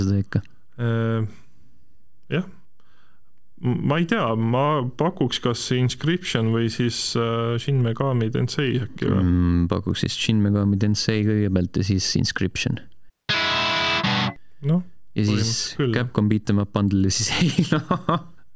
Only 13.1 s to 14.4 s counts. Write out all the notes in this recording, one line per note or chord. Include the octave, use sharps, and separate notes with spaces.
G#3 E4
G2 B2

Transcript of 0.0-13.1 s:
seda ikka. jah ma ei tea, ma pakuks kas Inscription või siis äh, Shin Megami Tensei äkki või mm,? pakuks siis Shin Megami Tensei kõigepealt ja siis Inscription.